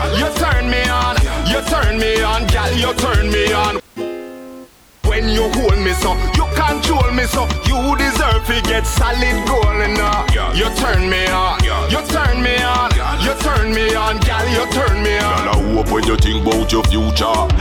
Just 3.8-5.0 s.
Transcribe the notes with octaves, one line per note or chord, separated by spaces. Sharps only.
C4 F4 G#4 A#4 C5 D#5